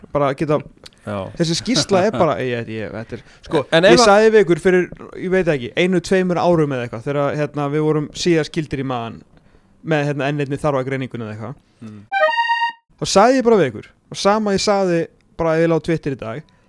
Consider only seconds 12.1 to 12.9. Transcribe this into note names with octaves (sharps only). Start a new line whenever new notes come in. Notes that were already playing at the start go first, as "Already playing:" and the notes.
G5
D#5
A#5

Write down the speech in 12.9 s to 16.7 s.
þá sagði ég bara við ykkur og sama ég sagði bara lá á Twitter í dag